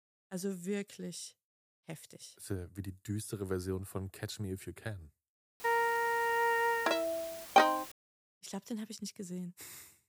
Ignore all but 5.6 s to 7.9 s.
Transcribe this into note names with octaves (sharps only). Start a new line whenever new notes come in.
A#4
E4 E5
C4 D#4 G5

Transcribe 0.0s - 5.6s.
Also wirklich heftig. Ist ja wie die düstere Version von Catch Me If You Can.